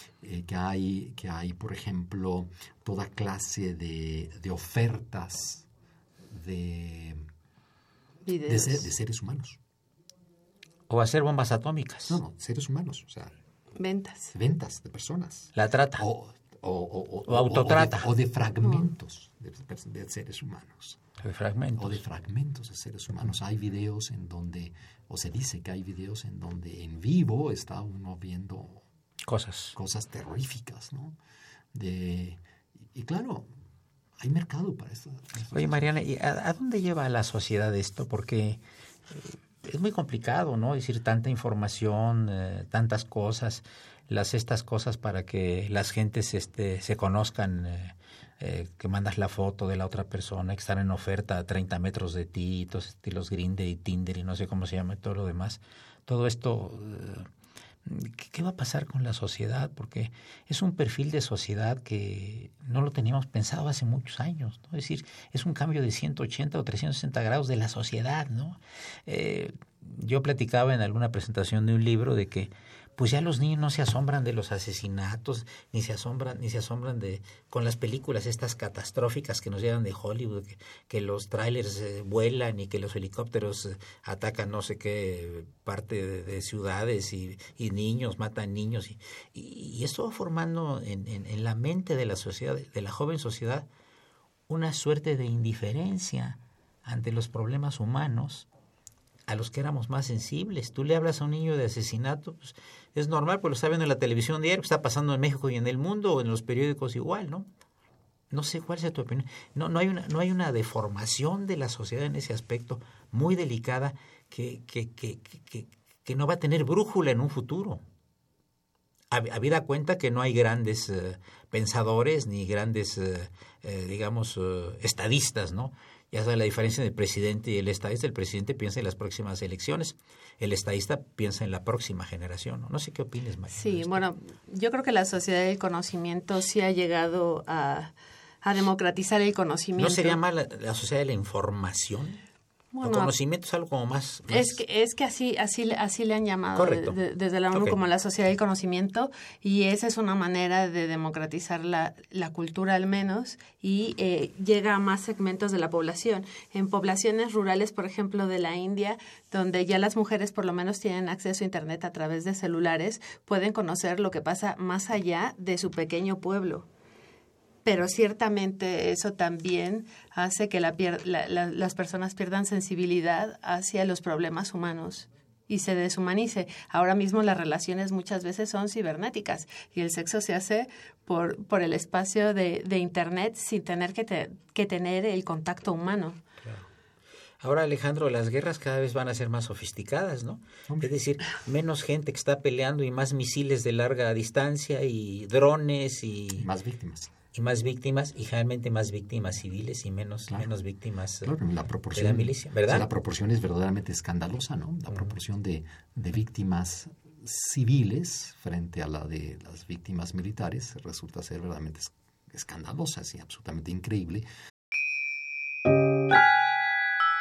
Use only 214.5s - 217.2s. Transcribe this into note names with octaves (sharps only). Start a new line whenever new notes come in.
D7 D#7
C#3 G4 D#5
G5 G#5 F6 F#6 G#6 B6
E6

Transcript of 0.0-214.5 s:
Eh, que hay que hay por ejemplo toda clase de, de ofertas de de, seres humanos. O hacer bombas atómicas. No no seres humanos o sea ventas. ventas de personas. La trata. O, o, o autotrata o de, fragmentos de seres humanos de fragmentos. O de fragmentos de seres humanos. Hay videos en donde, o se dice que hay videos en donde en vivo está uno viendo cosas, cosas terroríficas, ¿no? De, y, claro, hay mercado para esto. Oye, Mariana, ¿y a, dónde lleva la sociedad esto? Porque eh, es muy complicado, ¿no? Decir tanta información, eh, tantas cosas, las estas cosas para que las gentes este, se conozcan. Eh, eh, que mandas la foto de la otra persona, que están en oferta a 30 metros de ti, todos estilos Grindr y Tinder y no sé cómo se llama todo lo demás. Todo esto, eh, ¿qué va a pasar con la sociedad? Porque es un perfil de sociedad que no lo teníamos pensado hace muchos años, ¿no? Es decir, es un cambio de 180 o 360 grados de la sociedad, ¿no? Yo platicaba en alguna presentación de un libro de que pues ya los niños no se asombran de los asesinatos, ni se asombran, ni se asombran de con las películas estas catastróficas que nos llegan de Hollywood, que, los trailers eh, vuelan y que los helicópteros eh, atacan no sé qué parte de, ciudades y, niños, matan niños. Y, y, esto va formando en, en, la mente de la sociedad, de la joven sociedad, una suerte de indiferencia ante los problemas humanos a los que éramos más sensibles. Tú le hablas a un niño de asesinato, pues, es normal, pues lo está viendo en la televisión diario, está pasando en México y en el mundo, o en los periódicos igual, ¿no? No sé cuál es tu opinión. No, no, hay una, no hay una deformación de la sociedad en ese aspecto muy delicada que, que, que, que, que no va a tener brújula en un futuro. Habida cuenta que no hay grandes eh, pensadores ni grandes, eh, eh, digamos, estadistas, ¿no? Ya sabe la diferencia entre el presidente y el estadista. El presidente piensa en las próximas elecciones, el estadista piensa en la próxima generación. No, sé qué opinas, María. Sí, bueno, yo creo que la sociedad del conocimiento sí ha llegado a, democratizar el conocimiento. ¿No sería más la, sociedad de la información? O conocimiento es algo como más, Es que, es que así, así, así le han llamado desde la ONU como la sociedad del conocimiento y esa es una manera de democratizar la, la cultura al menos y eh, llega a más segmentos de la población. En poblaciones rurales, por ejemplo, de la India, donde ya las mujeres por lo menos tienen acceso a Internet a través de celulares, pueden conocer lo que pasa más allá de su pequeño pueblo pero ciertamente eso también hace que la, las personas pierdan sensibilidad hacia los problemas humanos y se deshumanice. Ahora mismo las relaciones muchas veces son cibernéticas y el sexo se hace por, por el espacio de, Internet sin tener que, que, tener el contacto humano. Ahora, Alejandro, las guerras cada vez van a ser más sofisticadas, ¿no? Es decir, menos gente que está peleando y más misiles de larga distancia y drones y... Más víctimas más víctimas y generalmente más víctimas civiles y menos menos víctimas la proporción, de la milicia, ¿verdad? la proporción es verdaderamente escandalosa, ¿no? La proporción de, de, víctimas civiles frente a la de las víctimas militares resulta ser verdaderamente escandalosa, y absolutamente increíble